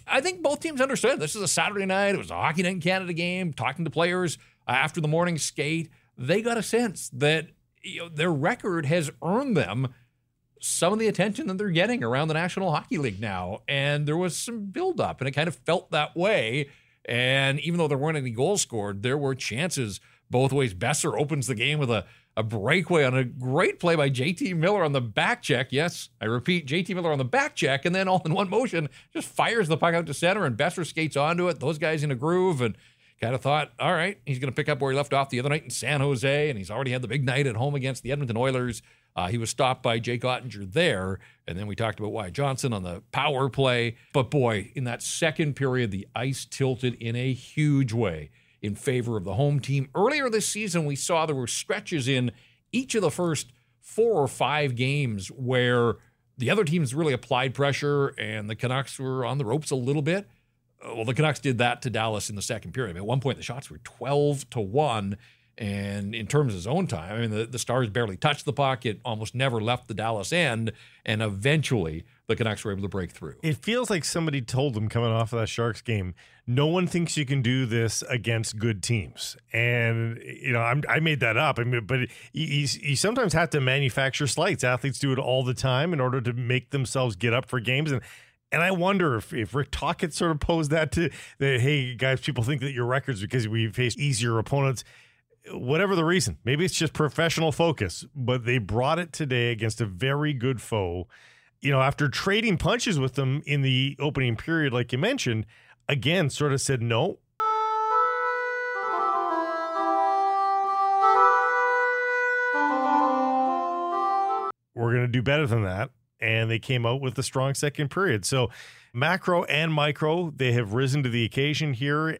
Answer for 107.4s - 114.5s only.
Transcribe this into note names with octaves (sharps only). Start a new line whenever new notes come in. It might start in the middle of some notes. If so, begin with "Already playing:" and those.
Already playing: A4
B4
G4
A4
F4
G4
F4
E4
G4
G4
A4
B4
D4
C4
D4
C4
F4
G4
A4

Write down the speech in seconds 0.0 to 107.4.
I think both teams understood this is a Saturday night. It was a Hockey Night in Canada game. Talking to players after the morning skate, they got a sense that you know, their record has earned them some of the attention that they're getting around the National Hockey League now. And there was some buildup, and it kind of felt that way. And even though there weren't any goals scored, there were chances both ways. Boeser opens the game with a a breakaway on a great play by JT Miller on the back check. Yes, I repeat, JT Miller on the back check, and then all in one motion just fires the puck out to center, and Boeser skates onto it. Those guys in a groove, and kind of thought, all right, he's going to pick up where he left off the other night in San Jose, and he's already had the big night at home against the Edmonton Oilers. Uh, he was stopped by Jake Oettinger there, and then we talked about Wyatt Johnston on the power play. But boy, in that second period, the ice tilted in a huge way in favor of the home team. Earlier this season, we saw there were stretches in each of the first four or five games where the other teams really applied pressure and the Canucks were on the ropes a little bit. Uh, well, the Canucks did that to Dallas in the second period. I mean, at one point, the shots were 12 to 1 and in terms of his own time, I mean, the, the Stars barely touched the puck. It almost never left the Dallas end. And eventually, the Canucks were able to break through. It feels like somebody told them coming off of that Sharks game, no one thinks you can do this against good teams. And, you know, I'm, i made that up. I mean, but you, sometimes have to manufacture slights. Athletes do it all the time in order to make themselves get up for games. And and I wonder if, if Rick Tocchet sort of posed that to that, hey, guys, people think that your records because we face easier opponents whatever the reason, maybe it's just professional focus, but they brought it today against a very good foe. You know, after trading punches with them in the opening period, like you mentioned, again, sort of said, no,